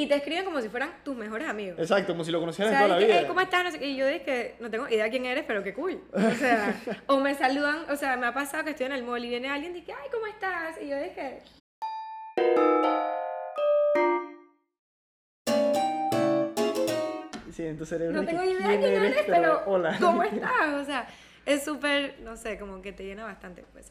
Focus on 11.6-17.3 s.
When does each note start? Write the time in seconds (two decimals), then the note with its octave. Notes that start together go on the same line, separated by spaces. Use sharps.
11.82 A5
12.37 F4 F#4 A#4 B4 D#5 F#5
12.56 D#4 G#5 D#6 E6
12.83 C5 D#5 F5 F#5 A5
13.56 D5 D#6
13.95 D4 F4 A#5 D6 C7
15.47 A3 B3 C#4 D5 F5
15.74 D#3 D#4 G5
16.12 C#3 A3 E4 A4 D5 F#5
16.57 C#4 E4 F4 G#4
16.75 A4 C5
16.87 D#4 F#4 D#5